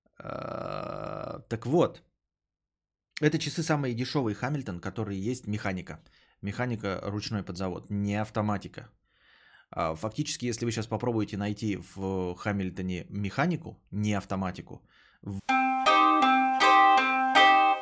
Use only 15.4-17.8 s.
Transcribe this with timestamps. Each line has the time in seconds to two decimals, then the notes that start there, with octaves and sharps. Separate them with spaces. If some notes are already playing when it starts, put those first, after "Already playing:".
15.49 C4
15.86 D#4 G4 C5
16.22 C4
16.60 D#4 G4 C5
16.97 C4
17.35 D#4 G4 C5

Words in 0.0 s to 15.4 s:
Так вот, это часы самые дешевые Хамильтон, которые есть механика. Механика ручной подзавод, не автоматика. А, фактически, если вы сейчас попробуете найти в Хамильтоне механику, не автоматику,